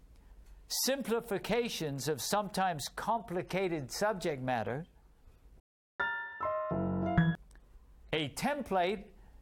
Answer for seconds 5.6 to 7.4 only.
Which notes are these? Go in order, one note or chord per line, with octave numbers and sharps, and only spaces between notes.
A#5 F6 A6
D#5 C6 E6
F#1 E4
E4 F5
E3 F3 G#6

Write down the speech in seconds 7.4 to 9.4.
a template